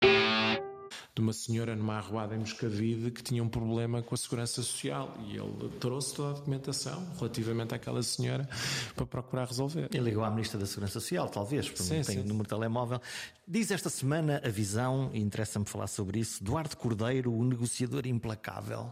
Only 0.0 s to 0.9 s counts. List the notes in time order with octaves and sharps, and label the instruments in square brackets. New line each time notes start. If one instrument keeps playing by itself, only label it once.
[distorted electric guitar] A2 [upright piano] G4